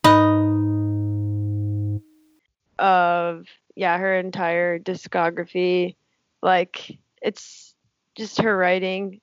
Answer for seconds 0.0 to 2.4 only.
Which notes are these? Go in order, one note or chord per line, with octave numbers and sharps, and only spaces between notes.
G#2 D#4 B4 D#5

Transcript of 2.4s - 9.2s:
of yeah her entire discography. Like it's just her writing.